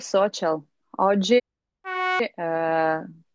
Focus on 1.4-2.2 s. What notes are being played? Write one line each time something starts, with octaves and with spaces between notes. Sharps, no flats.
F#4